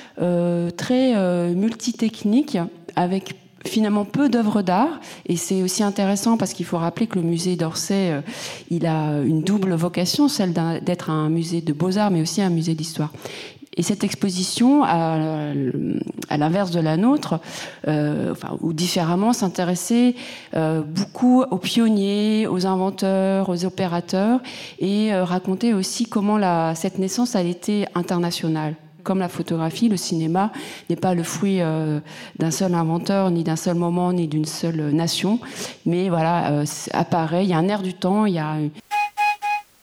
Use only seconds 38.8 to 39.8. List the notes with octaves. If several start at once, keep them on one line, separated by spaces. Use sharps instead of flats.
G#5
G#5
G#5